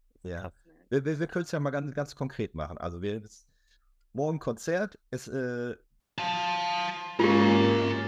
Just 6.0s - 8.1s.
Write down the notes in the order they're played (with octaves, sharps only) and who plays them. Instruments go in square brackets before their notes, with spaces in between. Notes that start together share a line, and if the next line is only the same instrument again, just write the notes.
[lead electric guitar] F5 A5
[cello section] G#3 A#3 C#4 [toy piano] F4 G4 [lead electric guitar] A#4 G#5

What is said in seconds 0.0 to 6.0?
Ja. Ne? Wir, wir, wir können es ja mal ganz, ganz konkret machen. Also wir morgen Konzert, es äh,